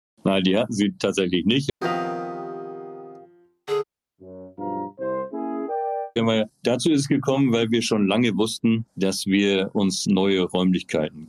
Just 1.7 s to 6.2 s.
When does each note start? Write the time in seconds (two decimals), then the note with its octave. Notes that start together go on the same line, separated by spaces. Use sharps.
1.82 C3 D#3 F3 B3 G4 A#4 F5
3.68 D3 G#4
4.21 F#2
4.58 B1 G2 F3 F4 F5 A#5
4.99 C2 C5
5.32 A#3 C#4 E4 G#4
5.69 A#4 D5 G5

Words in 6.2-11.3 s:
Aber dazu ist es gekommen, weil wir schon lange wussten, dass wir uns neue Räumlichkeiten